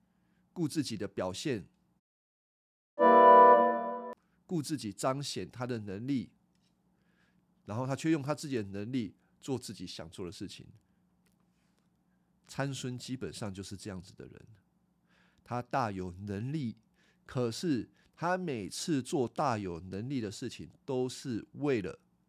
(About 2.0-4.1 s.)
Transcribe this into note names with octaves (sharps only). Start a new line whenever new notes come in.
G3 A#3 E4 B4 D5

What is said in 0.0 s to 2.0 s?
顾自己的表现，